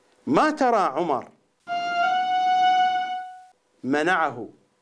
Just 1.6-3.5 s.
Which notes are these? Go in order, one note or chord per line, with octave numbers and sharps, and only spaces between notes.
F5
F#5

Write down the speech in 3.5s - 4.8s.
منعه